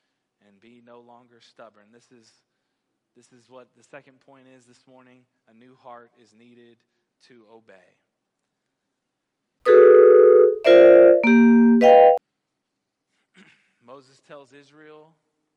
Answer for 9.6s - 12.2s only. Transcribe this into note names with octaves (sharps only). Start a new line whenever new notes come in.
F#4 G#4 A4 B4 D#6
F4 A#4 C5 D5 E5
A#3 G4
B4 D#5 F5 G5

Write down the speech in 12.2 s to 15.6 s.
Moses tells Israel,